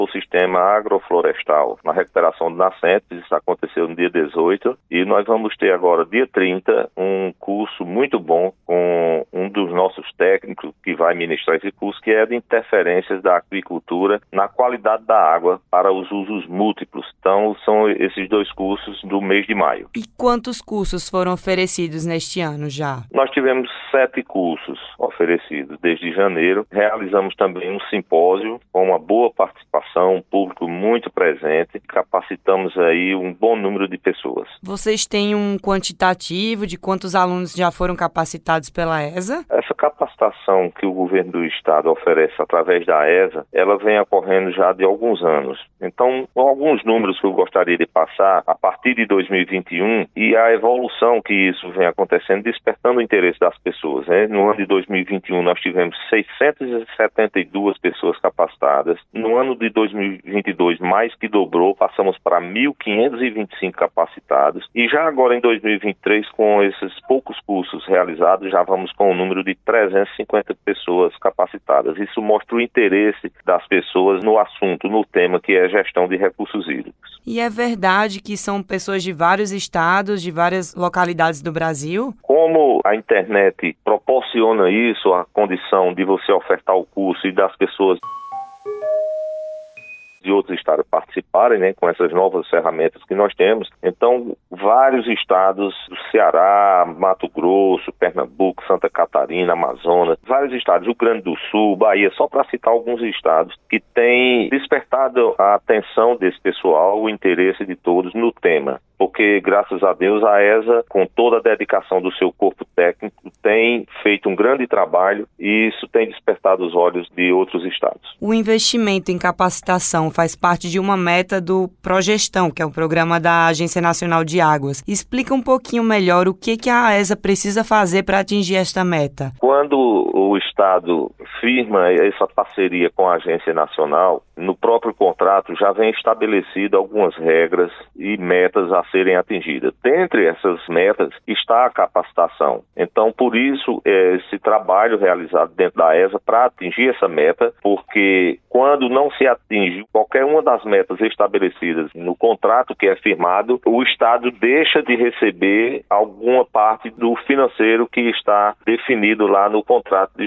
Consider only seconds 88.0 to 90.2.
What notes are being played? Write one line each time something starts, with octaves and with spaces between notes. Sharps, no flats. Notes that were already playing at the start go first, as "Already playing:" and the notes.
C#6
G5
G#4
D#5
D#7